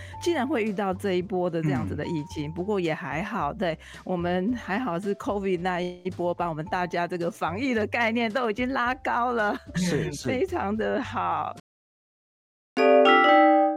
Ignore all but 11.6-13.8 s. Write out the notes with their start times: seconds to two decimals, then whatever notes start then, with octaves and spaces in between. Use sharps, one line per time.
12.77 C4 G4 A4 D5 F5
13.05 D4 F4 G5 E6 B6
13.24 D#4 D5 G5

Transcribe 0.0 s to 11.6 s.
竟然会遇到这一波的这样子的疫情。不过也还好，对我们还好是 COVID 那一波，把我们大家这个防疫的概念都已经拉高了，是非常的好。